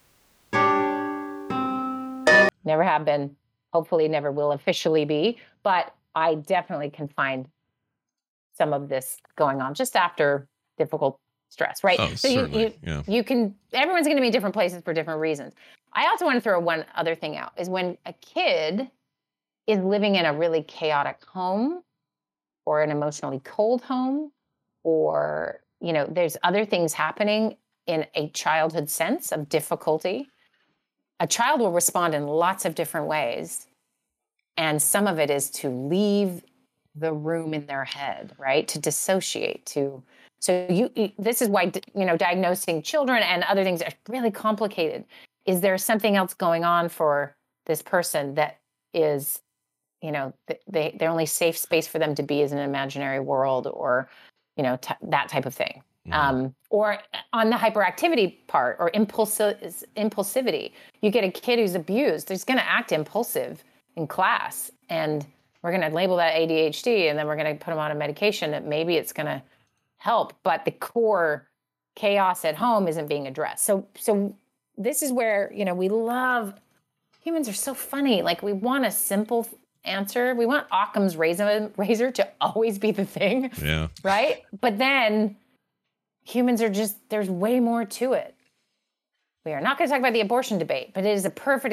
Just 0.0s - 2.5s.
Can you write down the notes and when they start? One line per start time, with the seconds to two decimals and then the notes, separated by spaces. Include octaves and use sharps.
0.53 D4 G4 C#5
1.50 C4
2.27 G3 F#4 D#5 A6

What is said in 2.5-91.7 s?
Never have been. Hopefully, never will officially be. But I definitely can find some of this going on just after difficult stress, right? Oh, so you, you yeah. you can everyone's going to be in different places for different reasons i also want to throw one other thing out is when a kid is living in a really chaotic home or an emotionally cold home or you know there's other things happening in a childhood sense of difficulty a child will respond in lots of different ways And some of it is to leave the room in their head, right? To dissociate, to so you, this is why you know diagnosing children and other things are really complicated. Is there something else going on for this person that is you know th- they their only safe space for them to be is an imaginary world or you know t- that type of thing. Um, or on the hyperactivity part or impulsi- impulsivity you get a kid who's abused he's going to act impulsive in class and we're going to label that adhd and then we're going to put him on a medication that maybe it's going to help but the core chaos at home isn't being addressed. So so this is where you know we love humans are so funny. Like we want a simple answer we want occam's razor, razor to always be the thing Yeah. right? But then humans are just, there's way more to it. We are not going to talk about the abortion debate, but it is a perfect